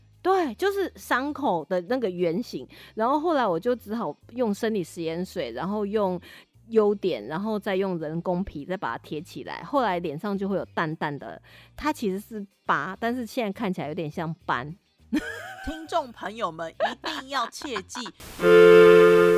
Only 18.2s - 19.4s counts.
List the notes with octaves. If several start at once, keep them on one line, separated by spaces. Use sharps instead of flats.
F3 A4